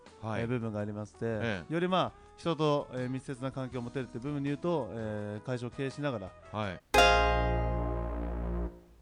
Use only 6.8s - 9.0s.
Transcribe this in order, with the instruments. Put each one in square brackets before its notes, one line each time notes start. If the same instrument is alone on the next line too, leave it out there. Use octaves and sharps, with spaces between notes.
[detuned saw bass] A#1 [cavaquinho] G#4 F5 [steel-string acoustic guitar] C5 D#5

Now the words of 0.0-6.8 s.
えはい。えー部分がありまして、えよりまあ人と、えー密接な関係を持てるという部分に言うと、えー会社を経営しながらはい。